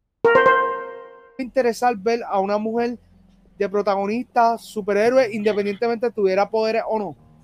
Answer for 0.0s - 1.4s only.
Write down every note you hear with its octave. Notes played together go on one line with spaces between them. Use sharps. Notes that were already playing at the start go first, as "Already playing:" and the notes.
A#4
C5
C5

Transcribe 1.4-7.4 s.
a interesar ver a una mujer de protagonista, superhéroe, independientemente tuviera poderes o no.